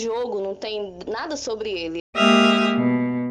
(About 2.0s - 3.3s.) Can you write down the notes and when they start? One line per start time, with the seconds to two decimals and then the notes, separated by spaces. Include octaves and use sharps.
2.16 G#3 A#3 G4 E5 D#6 F6
2.76 B2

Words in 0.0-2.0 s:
jogo, não tem nada sobre ele.